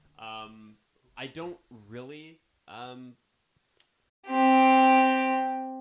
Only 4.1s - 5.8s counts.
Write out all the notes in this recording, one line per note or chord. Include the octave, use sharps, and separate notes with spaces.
C4 G4